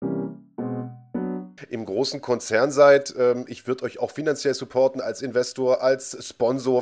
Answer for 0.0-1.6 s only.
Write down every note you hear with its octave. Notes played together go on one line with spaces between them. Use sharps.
C3 E3 G3 A#3 C#4
B2 G#3 C4
F#3 B3 D4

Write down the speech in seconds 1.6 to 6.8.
im großen Konzern seid, ähm, ich würde euch auch finanziell supporten als Investor, als Sponsor